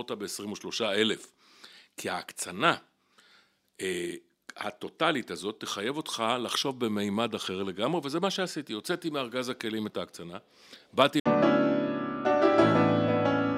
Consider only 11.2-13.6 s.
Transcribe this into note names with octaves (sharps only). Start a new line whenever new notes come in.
D3 F#3 A3 B3 D4
C#4 E4
D4 F#4
E4 G4
A2 E3 A3 C#4 E4
B3 D4
B3
C#4